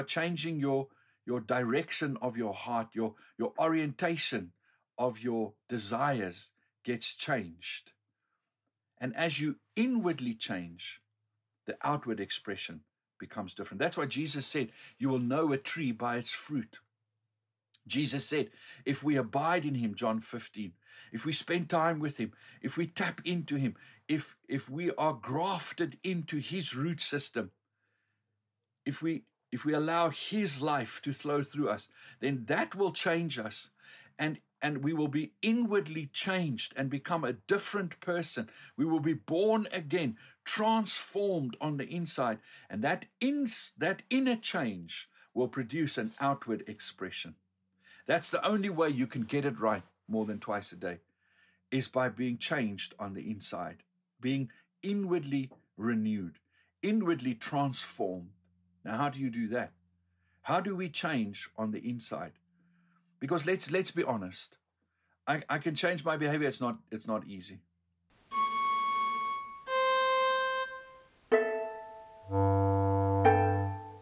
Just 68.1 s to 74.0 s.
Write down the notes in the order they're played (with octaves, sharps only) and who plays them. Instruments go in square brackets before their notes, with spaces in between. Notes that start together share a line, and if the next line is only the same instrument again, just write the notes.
[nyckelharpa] C#6
C5
[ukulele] A4 E5
[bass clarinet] G2
[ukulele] A4 G5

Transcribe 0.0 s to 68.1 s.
are changing your, your direction of your heart. Your, your orientation of your desires gets changed. And as you inwardly change, the outward expression becomes different. That's why Jesus said, You will know a tree by its fruit. Jesus said, if we abide in him, John 15, if we spend time with him, if we tap into him, if, if we are grafted into his root system, if we if we allow his life to flow through us then that will change us and and we will be inwardly changed and become a different person. We will be born again transformed on the inside and that in that inner change will produce an outward expression. That's the only way you can get it right more than twice a day is by being changed on the inside being inwardly renewed inwardly transformed now, how do you do that? How do we change on the inside? Because let's let's be honest. I, I can change my behavior. It's not it's not easy.